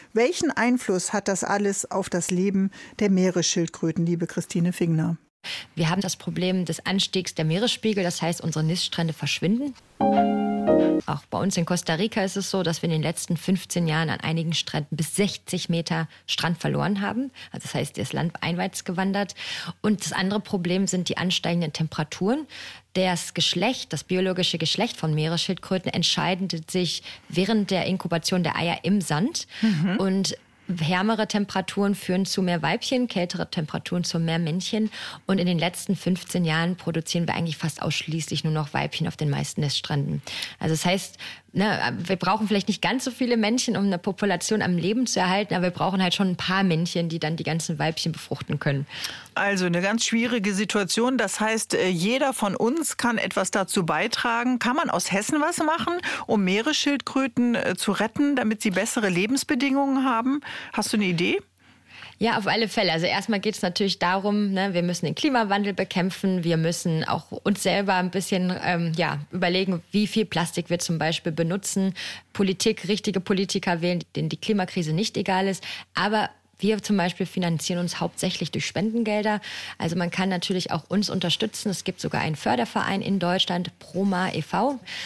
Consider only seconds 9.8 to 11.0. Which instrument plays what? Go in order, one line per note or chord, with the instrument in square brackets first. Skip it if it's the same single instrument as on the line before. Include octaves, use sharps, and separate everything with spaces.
[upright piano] G#3 C#4 G#4 C#5 [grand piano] G5
[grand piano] F5
[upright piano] F3 C4 D#4 A#4 C#5 [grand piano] D#5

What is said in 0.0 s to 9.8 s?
Welchen Einfluss hat das alles auf das Leben der Meeresschildkröten, liebe Christine Fingner? Wir haben das Problem des Anstiegs der Meeresspiegel, das heißt, unsere Niststrände verschwinden.